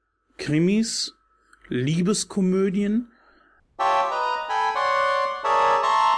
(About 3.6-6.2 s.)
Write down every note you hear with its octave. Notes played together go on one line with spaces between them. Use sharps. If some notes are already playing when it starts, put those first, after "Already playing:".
F4 G4 C#5 E5 G5 A5
B4 D#5 A#5
A4 G5 G#5 B5
C#5 D5 F#5 C6
G#4 A#4 C#5 D5 E5 A5
E5 A5 A#5 C6 C#6